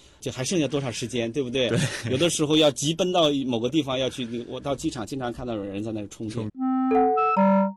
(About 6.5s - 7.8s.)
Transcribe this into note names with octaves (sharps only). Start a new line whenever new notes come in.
C4
A4 F#5
E6
G3 A#5